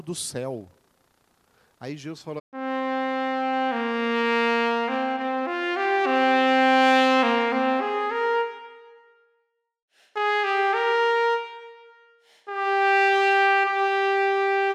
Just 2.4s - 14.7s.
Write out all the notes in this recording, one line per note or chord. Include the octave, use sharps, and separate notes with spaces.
C4
A#3
C4
C4
F4
G4
C4
A#3
C4
G#4
A#4
G#4
G4
A#4
G4
G4